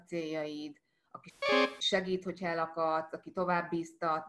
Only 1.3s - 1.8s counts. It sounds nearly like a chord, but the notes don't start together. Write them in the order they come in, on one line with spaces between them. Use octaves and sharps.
C#5 D5 G#4 C4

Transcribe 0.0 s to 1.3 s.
céljaid, aki